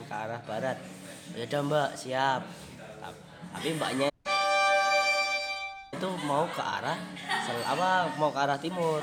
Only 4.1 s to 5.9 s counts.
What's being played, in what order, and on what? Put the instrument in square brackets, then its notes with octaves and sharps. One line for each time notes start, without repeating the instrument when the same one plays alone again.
[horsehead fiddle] D5 [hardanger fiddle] G5 D6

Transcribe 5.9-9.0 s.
itu mau ke arah sel apa mau ke arah timur.